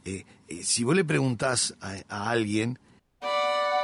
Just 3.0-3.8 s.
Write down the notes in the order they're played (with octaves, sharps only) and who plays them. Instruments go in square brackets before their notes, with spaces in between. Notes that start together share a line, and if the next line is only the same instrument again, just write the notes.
[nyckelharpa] D5 B5 [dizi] F#5